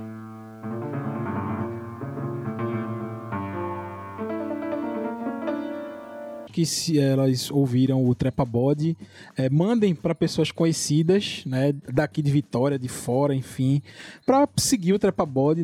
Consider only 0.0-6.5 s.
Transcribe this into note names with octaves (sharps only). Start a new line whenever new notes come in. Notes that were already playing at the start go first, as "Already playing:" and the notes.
Already playing: A2
A2
A#2
D3
C#3
A2
A#2
G2
G2
A2
A#2
C#3
C#3
A#2
A2
A#2
A2
A#2
A2
G2
F3
A3
E4
D4
D4
E4
D4
A#3
A3
A#3
A#3
C#4
E4
D4